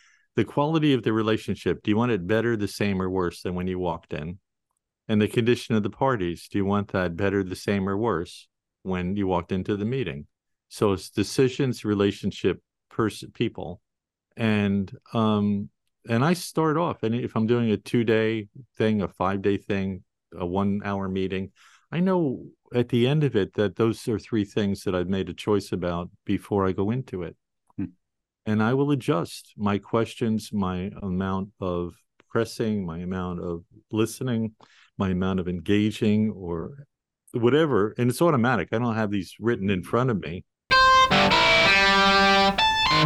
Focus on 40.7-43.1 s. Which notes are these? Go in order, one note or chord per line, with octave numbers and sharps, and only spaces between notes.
C5
G2 D3
E4 A#4
G3
A5
D#3 C6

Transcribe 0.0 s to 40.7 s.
The quality of the relationship. Do you want it better, the same, or worse than when you walked in? And the condition of the parties. Do you want that better, the same, or worse when you walked into the meeting? So it's decisions, relationship, person, people, and um, and I start off. And if I'm doing a two day thing, a five day thing, a one hour meeting. I know at the end of it that those are three things that I've made a choice about before I go into it. Hmm. And I will adjust my questions, my amount of pressing, my amount of listening, my amount of engaging, or whatever. And it's automatic. I don't have these written in front of me.